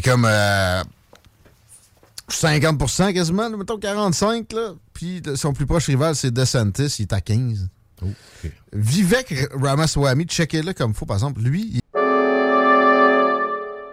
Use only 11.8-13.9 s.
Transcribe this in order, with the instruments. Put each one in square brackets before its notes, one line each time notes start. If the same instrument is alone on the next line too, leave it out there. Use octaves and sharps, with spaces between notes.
[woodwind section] F#3 A3 C4 G#4 D5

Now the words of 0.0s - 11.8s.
comme euh, 50% quasiment, mettons 45 là. Puis son plus proche rival, c'est DeSantis, il est à 15. Oh, ok. Vivek Ramaswamy, checkez-le comme faut, par exemple, lui, il